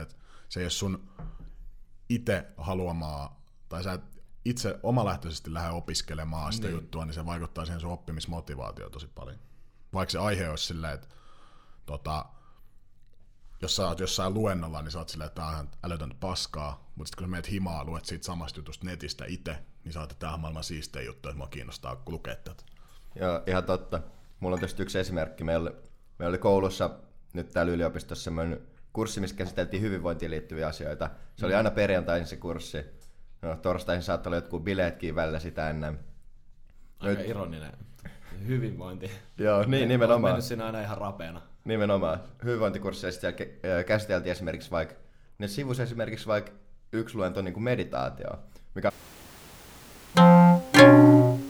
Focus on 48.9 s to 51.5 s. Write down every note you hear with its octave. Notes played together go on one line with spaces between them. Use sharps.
F3 C4
B2 C#4 D4 F4 G4